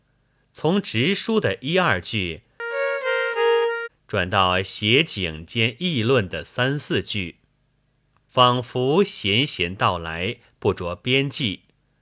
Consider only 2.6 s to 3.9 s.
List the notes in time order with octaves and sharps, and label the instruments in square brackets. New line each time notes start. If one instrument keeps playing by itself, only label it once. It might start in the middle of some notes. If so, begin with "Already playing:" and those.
Already playing: [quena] A#4
[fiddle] C#5
[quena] A#4 [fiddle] C5
[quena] G#4 [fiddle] A#4
[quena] A#4